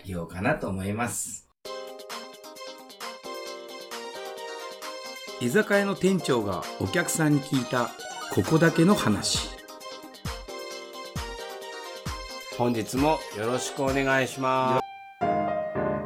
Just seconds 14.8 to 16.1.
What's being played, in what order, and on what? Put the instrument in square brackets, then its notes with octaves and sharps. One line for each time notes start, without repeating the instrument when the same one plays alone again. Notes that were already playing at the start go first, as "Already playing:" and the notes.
Already playing: [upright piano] G5
F2 D#3 G#3 F5
D#5
D#2 D3 F3 G#3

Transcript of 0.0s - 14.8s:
言おうかなと思います。居酒屋の店長がお客さんに聞いた、ここだけの話。本日もよろしくお願いします。